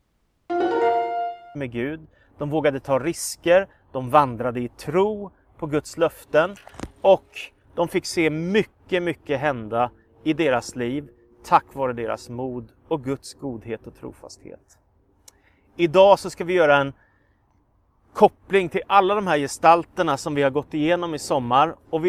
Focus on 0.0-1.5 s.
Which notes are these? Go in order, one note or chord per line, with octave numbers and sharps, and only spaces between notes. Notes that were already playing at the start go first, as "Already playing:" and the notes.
F4
F#4
A#4
F5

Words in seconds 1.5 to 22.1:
med Gud. De vågade ta risker, de vandrade i tro på Guds löften och de fick se mycket, mycket hända i deras liv tack vare deras mod och Guds godhet och trofasthet. Idag så ska vi göra en koppling till alla de här gestalterna som vi har gått igenom i sommar och vi